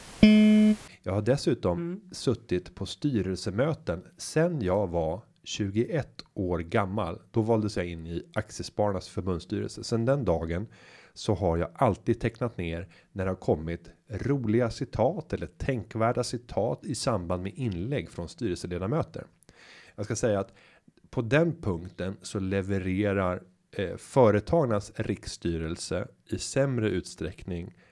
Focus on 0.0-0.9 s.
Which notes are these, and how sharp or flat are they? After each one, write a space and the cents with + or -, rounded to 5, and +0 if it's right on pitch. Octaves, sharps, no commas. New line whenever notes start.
G#3 +45